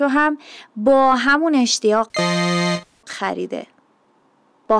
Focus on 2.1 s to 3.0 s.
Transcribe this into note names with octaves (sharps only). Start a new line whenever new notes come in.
F3 D#5 C7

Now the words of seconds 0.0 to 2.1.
رو هم با همون اشتیاق